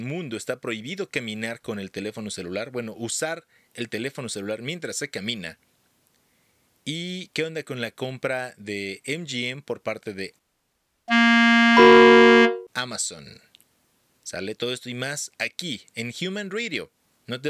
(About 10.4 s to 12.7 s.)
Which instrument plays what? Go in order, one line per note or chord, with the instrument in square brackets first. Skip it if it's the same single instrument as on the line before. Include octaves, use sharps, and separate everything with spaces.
[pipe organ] A#3
[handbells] F#4 A#4 B5